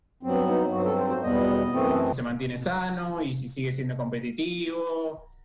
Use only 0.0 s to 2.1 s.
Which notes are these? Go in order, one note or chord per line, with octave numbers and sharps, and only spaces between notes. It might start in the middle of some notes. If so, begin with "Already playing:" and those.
G2 F#3 B3 C4
D#4
G2 F#3 C4 F#4
A4
C5
C5
E2 B2 G3 B3 D#5
F#2 E3 A3 C4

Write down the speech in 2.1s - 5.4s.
se mantiene sano, y si sigue siendo competitivo,